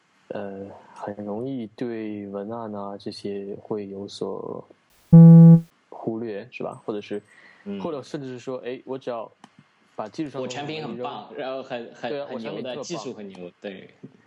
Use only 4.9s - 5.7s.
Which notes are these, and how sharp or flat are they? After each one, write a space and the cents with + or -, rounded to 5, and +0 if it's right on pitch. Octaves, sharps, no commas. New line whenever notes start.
E3 +10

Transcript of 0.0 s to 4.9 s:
呃很容易对文案啊这些会有所。